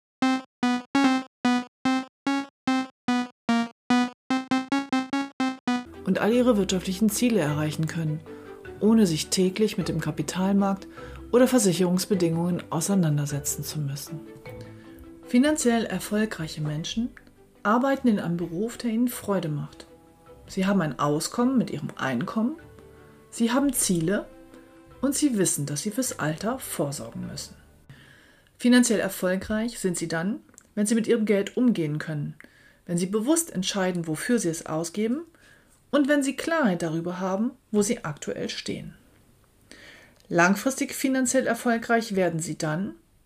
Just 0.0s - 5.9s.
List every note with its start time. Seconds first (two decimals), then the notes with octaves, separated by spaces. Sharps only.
0.22 C4
0.63 B3
0.95 C#4
1.04 C4
1.45 B3
1.85 C4
2.27 C#4
2.67 C4
3.08 B3
3.49 A#3
3.90 B3
4.30 C4
4.51 C4
4.72 C#4
4.93 C4
5.13 C#4
5.40 C4
5.68 B3